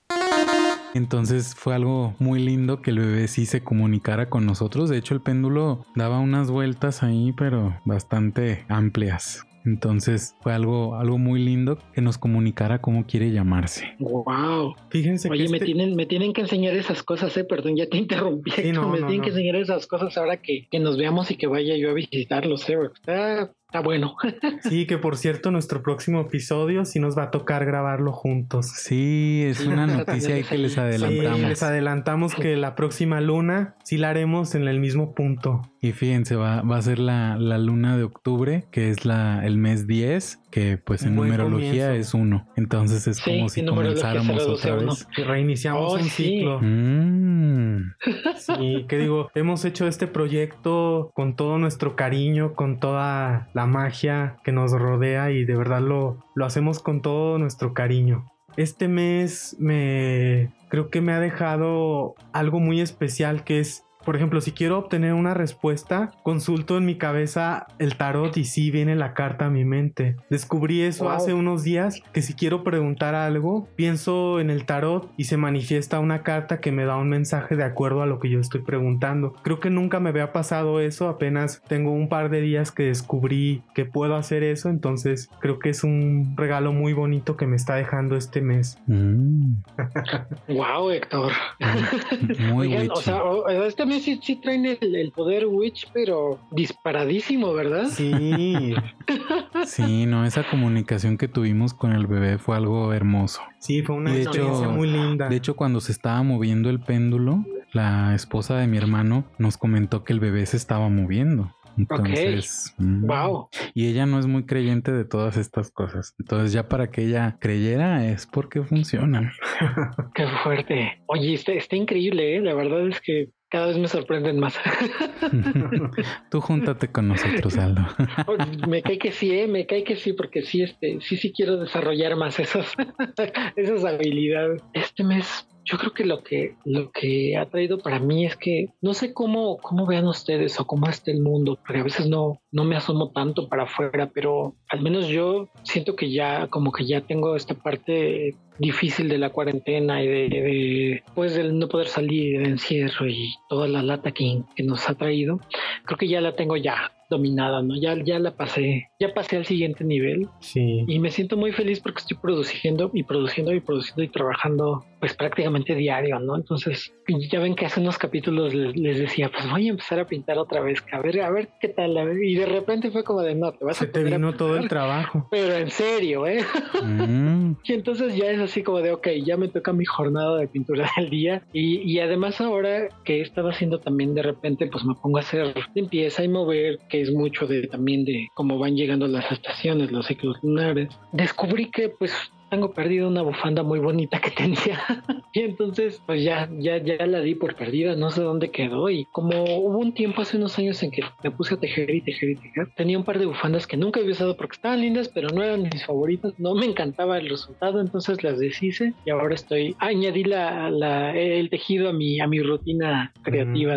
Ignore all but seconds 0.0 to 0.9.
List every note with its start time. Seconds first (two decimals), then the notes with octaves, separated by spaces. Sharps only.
0.10 F4
0.21 F#4
0.31 D#4 F4
0.47 D#4 F4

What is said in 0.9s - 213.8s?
entonces fue algo muy lindo que el bebé sí se comunicara con nosotros. De hecho, el péndulo daba unas vueltas ahí, pero bastante amplias. Entonces fue algo, algo muy lindo que nos comunicara cómo quiere llamarse. Wow. Fíjense Oye, me este tienen, me tienen que enseñar esas cosas, eh. Perdón, ya te interrumpí. me tienen que enseñar esas cosas ahora que, que, nos veamos y que vaya yo a visitarlos, eh. Está, Está bueno. sí, que por cierto, nuestro próximo episodio sí nos va a tocar grabarlo juntos. Sí, es una noticia ahí que les adelantamos. les adelantamos que la próxima luna sí la haremos en el mismo punto. Y fíjense, va, va a ser la, la, luna de octubre, que es la, el mes 10, que pues en numerología es uno. Entonces es como si comenzáramos otra vez. Y reiniciamos oh, un ciclo. Mm. Sí, que digo, hemos hecho este proyecto con todo nuestro cariño, con toda la magia que nos rodea y de verdad lo, lo hacemos con todo nuestro cariño. Este mes me creo que me ha dejado algo muy especial que es por ejemplo, si quiero obtener una respuesta, consulto en mi cabeza el tarot y sí viene la carta a mi mente. Descubrí eso hace unos días, que si quiero preguntar algo, pienso en el tarot y se manifiesta una carta que me da un mensaje de acuerdo a lo que yo estoy preguntando. Creo que nunca me había pasado eso, apenas tengo un par de días que descubrí que puedo hacer eso, entonces creo que es un regalo muy bonito que me está dejando este mes. wow, mm. Héctor. Muy Oigan, o sea, este mes sí, sí traen el, poder Witch, pero disparadísimo, ¿verdad? Sí. sí, no, esa comunicación que tuvimos con el bebé fue algo hermoso. Sí, fue una experiencia muy linda. De hecho, cuando se estaba moviendo el péndulo, la esposa de mi hermano, nos comentó que el bebé se estaba moviendo. Entonces, wow. Mm, y ella no es muy creyente de todas estas cosas. Entonces, ya para que ella creyera es porque funcionan. Qué fuerte. Oye, está, está increíble, ¿eh? La verdad es que cada vez me sorprenden más. Tú júntate con nosotros, Aldo. me cae que sí, ¿eh? me cae que sí, porque sí, este, sí, sí quiero desarrollar más esas, esas habilidades. Este mes yo creo que lo que lo que ha traído para mí es que no sé cómo cómo vean ustedes o cómo está el mundo, porque a veces no no me asomo tanto para afuera, pero al menos yo siento que ya como que ya tengo esta parte difícil de la cuarentena y de, pues del no poder salir de encierro y toda la lata que nos ha traído, creo que ya la tengo ya dominada, ¿no? Ya, ya la pasé, ya pasé al siguiente nivel. Sí. Y me siento muy feliz porque estoy produciendo y produciendo y produciendo y trabajando pues prácticamente diario, ¿no? Entonces, ya ven que hace unos capítulos les, decía, pues voy a empezar a pintar otra vez, a ver, a ver qué tal, y de repente fue como de, no, te vas Se a te vino todo el trabajo. Pero en serio, ¿eh? Mm. y entonces ya es así como de, ok, ya me toca mi jornada de pintura del día, y, y además ahora que he estado haciendo también de repente, pues me pongo a hacer limpieza y mover, que es mucho de también de cómo van llegando las estaciones, los ciclos lunares. Descubrí que pues tengo perdido una bufanda muy bonita que tenía. y entonces, pues ya, ya, ya la di por perdida, no sé dónde quedó. Y como hubo un tiempo hace unos años en que me puse a tejer y tejer y tejer, tenía un par de bufandas que nunca había usado porque estaban lindas, pero no eran mis favoritas. No me encantaba el resultado, entonces las deshice y ahora estoy, añadí la, la el tejido a mi, a mi rutina creativa